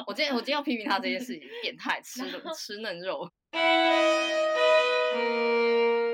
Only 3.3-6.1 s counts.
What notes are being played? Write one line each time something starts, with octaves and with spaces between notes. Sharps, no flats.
E4 F#5
D#5
B4 D#5
A#3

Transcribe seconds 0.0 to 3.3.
我今天我今天要批评他这件事情，变态， 吃的吃嫩肉。